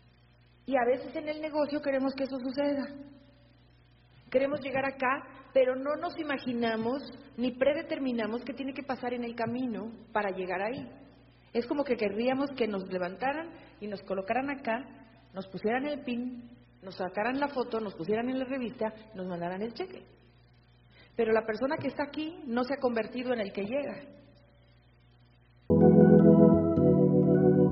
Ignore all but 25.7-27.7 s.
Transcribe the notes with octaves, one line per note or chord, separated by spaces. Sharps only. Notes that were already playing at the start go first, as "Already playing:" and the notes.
Already playing: F#2 E3 G#3 B3
F#4
F#4
E4
F#2 D3 F#3 B3
E4
F#4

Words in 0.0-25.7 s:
Y a veces en el negocio queremos que eso suceda. Queremos llegar acá, pero no nos imaginamos ni predeterminamos qué tiene que pasar en el camino para llegar ahí. Es como que querríamos que nos levantaran y nos colocaran acá, nos pusieran el pin, nos sacaran la foto, nos pusieran en la revista, nos mandaran el cheque. Pero la persona que está aquí no se ha convertido en el que llega.